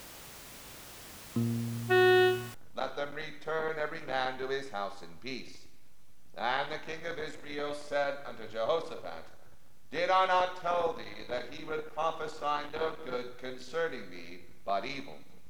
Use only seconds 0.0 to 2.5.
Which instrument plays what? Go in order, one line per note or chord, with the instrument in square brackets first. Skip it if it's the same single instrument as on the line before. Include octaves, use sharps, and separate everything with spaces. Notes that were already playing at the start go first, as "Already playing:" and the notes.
[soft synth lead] A#2
[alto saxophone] F#4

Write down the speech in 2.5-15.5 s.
Let them return every man to his house in peace. And the king of Israel said unto Jehoshaphat, Did I not tell thee that he would prophesy no good concerning me, but evil?